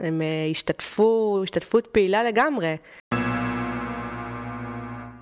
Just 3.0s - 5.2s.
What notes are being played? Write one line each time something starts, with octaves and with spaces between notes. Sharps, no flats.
B1 A#2 B3 E6 G#6 E7